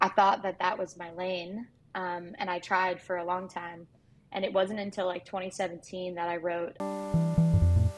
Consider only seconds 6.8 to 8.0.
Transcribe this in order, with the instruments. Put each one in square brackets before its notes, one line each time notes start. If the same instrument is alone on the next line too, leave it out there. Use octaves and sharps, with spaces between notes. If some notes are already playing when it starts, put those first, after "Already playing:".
Already playing: [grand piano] G3 D4
[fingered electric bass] E3
E3
G2
F2
A2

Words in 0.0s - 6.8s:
I thought that that was my lane, um, and I tried for a long time. And it wasn't until like 2017 that I wrote.